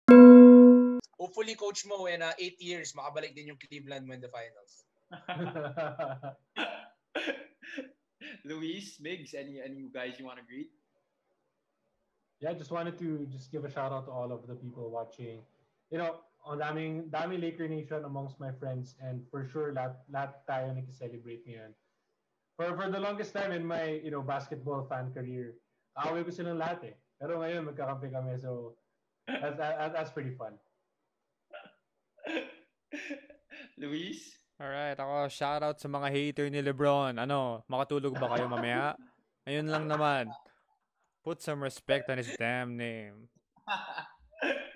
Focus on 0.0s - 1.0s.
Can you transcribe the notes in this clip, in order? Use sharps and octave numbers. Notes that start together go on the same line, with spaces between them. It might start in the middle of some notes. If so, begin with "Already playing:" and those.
B3 B4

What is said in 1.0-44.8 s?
hopefully Coach Mo in uh, eight years makabalik din yung Cleveland win the finals. Luis, Migs, any any guys you want to greet? Yeah, I just wanted to just give a shout out to all of the people watching. You know, ang daming, daming Laker Nation amongst my friends and for sure lahat, lahat tayo nag-celebrate ngayon. For, for the longest time in my you know basketball fan career, away ko silang lahat eh. Pero ngayon, magkakampi kami. So, that's, that, that's pretty fun. Luis? Alright, ako shoutout sa mga hater ni Lebron. Ano, makatulog ba kayo mamaya? Ayun lang naman. Put some respect on his damn name.